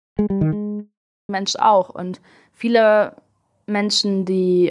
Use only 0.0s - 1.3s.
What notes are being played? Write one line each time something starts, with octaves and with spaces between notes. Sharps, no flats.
G#3
G3
D#3
G#3